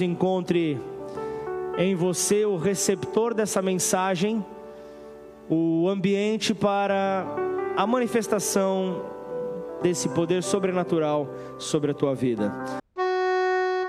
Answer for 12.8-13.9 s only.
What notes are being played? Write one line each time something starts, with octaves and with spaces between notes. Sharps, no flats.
F#4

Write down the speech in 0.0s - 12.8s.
encontre em você o receptor dessa mensagem, o ambiente para a manifestação desse poder sobrenatural sobre a tua vida.